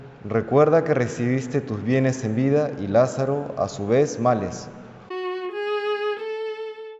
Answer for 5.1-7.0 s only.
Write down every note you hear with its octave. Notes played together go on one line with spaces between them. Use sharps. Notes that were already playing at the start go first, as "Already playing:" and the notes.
Already playing: F#4
G#4
A4